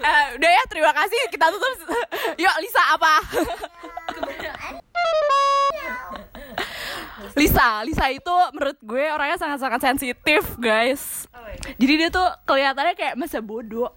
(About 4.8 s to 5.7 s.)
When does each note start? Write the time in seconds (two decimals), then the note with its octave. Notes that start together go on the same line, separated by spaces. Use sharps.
4.96 F5
5.04 E5
5.13 D#5
5.22 D5
5.29 C#5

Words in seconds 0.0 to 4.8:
Eh, udah ya, terima kasih. Kita tutup. Yuk, Lisa apa?